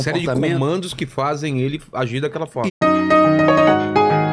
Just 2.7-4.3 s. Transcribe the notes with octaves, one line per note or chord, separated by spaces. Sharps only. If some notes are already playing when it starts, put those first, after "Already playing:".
F#2 D#4 D#5
D#4 D#5
D#3
D#5
C#5
D#4 D#5
G#2 F#4 F#5
G#4 G#5
D#3